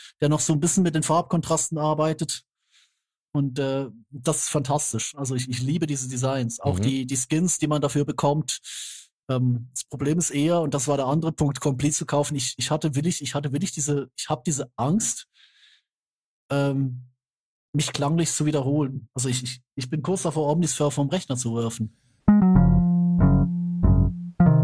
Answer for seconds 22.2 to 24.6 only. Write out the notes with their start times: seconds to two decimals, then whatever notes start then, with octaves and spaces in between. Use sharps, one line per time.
22.28 G#3
22.42 F#3
22.55 F#1 F#2 C#3 F3
23.19 F#1 F#2 C#3
23.83 G#1 F#2 C#3
24.40 F3
24.46 C3 D#3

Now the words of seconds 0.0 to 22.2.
der noch so ein bisschen mit den Farbkontrasten arbeitet. Und äh, das ist fantastisch. Also ich, ich liebe diese Designs. Auch Mhm. die, die Skins, die man dafür bekommt. Ähm, das Problem ist eher, und das war der andere Punkt, Complete zu kaufen. Ich, ich hatte willig, ich hatte willig diese, ich habe diese Angst, ähm, mich klanglich zu wiederholen. Also ich, ich, ich bin kurz davor, Omnisphere vom Rechner zu werfen.